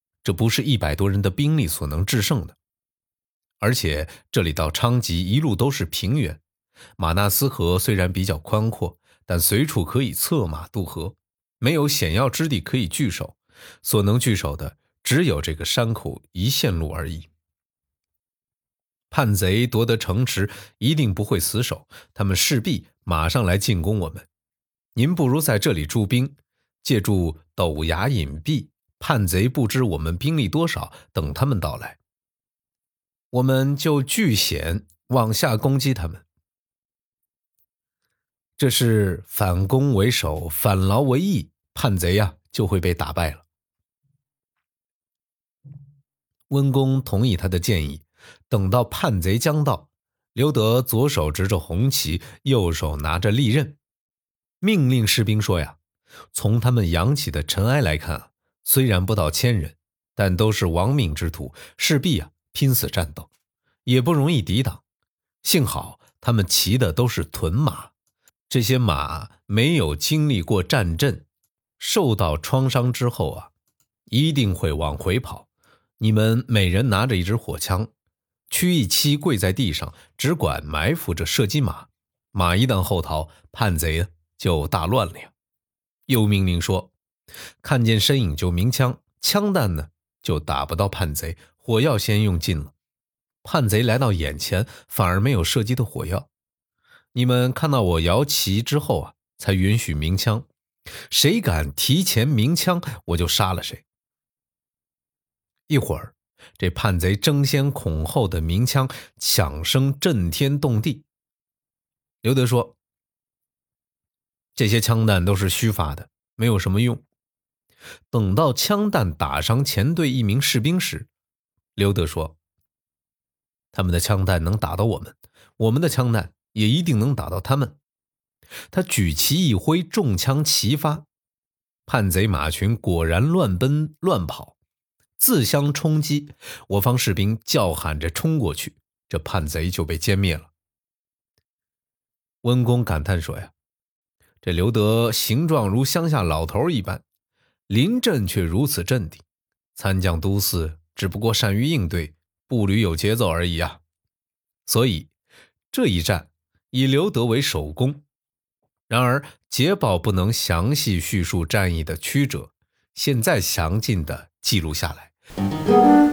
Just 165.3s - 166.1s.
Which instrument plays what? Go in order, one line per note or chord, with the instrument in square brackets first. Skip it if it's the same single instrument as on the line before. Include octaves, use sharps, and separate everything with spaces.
[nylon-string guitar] G2
D#3
[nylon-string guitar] G3 A#3 B3 [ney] G#4
[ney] D4